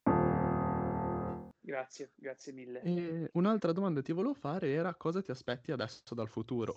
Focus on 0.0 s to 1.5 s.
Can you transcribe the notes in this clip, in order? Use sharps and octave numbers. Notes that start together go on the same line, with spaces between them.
D#1 F2